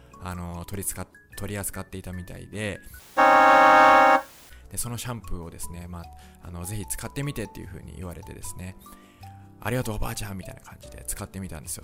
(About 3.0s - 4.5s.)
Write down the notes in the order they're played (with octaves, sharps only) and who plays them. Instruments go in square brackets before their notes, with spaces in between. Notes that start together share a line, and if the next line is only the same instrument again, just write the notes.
[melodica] C4 C#4 D#4 C#5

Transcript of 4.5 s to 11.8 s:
でそのシャンプーをですね、まあ、あのぜひ使ってみてっていう風に言われてですねありがとうおばあちゃんみたいな感じで使ってみたんですよ。